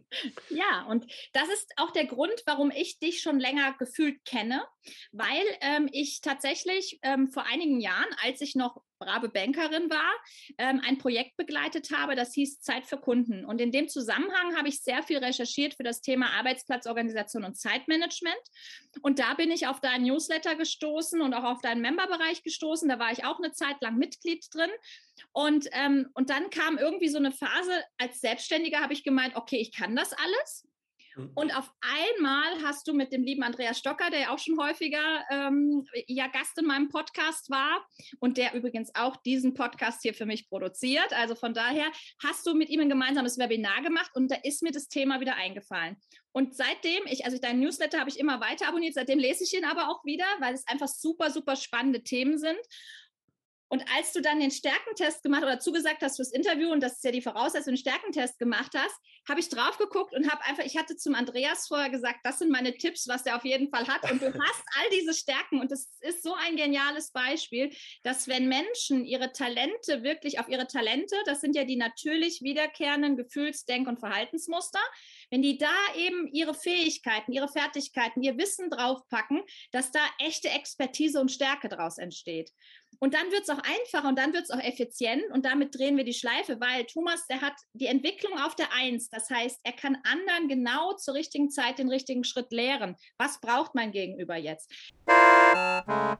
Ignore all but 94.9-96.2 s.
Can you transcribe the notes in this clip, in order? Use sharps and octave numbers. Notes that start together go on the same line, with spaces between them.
E4 F4 A#4 C5 D5 F5
F#3 A5 F6
C#3 G#3 A3